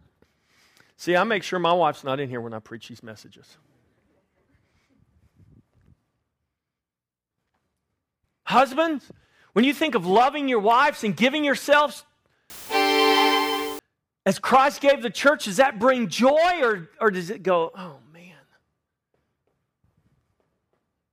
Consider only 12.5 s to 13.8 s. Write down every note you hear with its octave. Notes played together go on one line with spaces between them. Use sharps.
D4 G4 A4 C6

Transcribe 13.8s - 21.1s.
as Christ gave the church, does that bring joy or, or does it go, oh man?